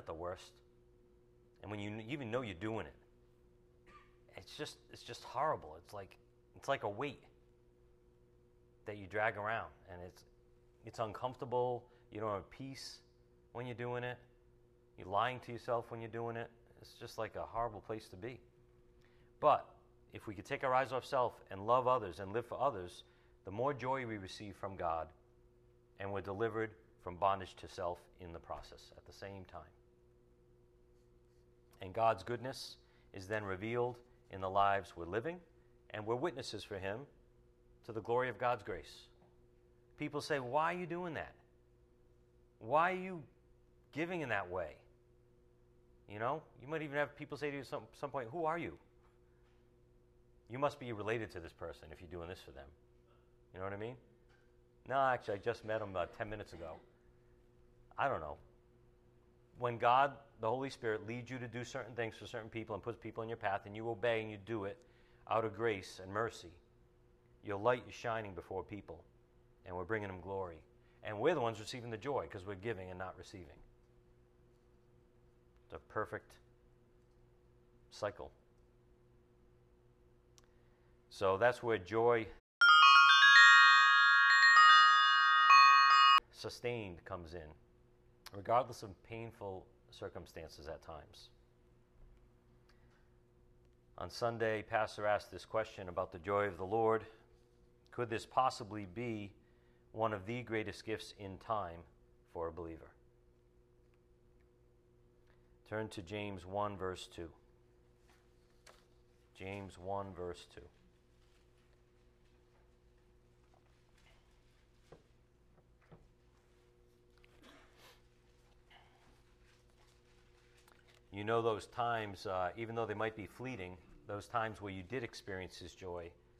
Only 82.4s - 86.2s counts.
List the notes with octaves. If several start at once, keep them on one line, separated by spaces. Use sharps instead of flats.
F6
D#6
C#6
F6
G6
G#6
A#6
A#6
A#6
D#6
G6
C#6
D#6